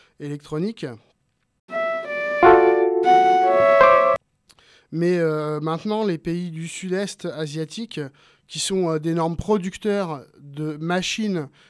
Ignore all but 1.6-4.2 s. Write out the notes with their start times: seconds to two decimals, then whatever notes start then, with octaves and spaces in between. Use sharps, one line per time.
1.71 E5
2.09 D5
2.43 F4 F#4 A4
3.05 F#5
3.45 C#5 E5
3.81 C5 D6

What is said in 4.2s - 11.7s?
Mais maintenant, les pays du Sud-Est asiatique, qui sont d'énormes producteurs de machines